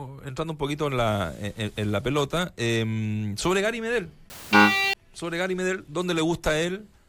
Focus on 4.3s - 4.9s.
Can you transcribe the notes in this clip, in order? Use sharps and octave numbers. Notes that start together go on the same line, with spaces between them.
G#2 G4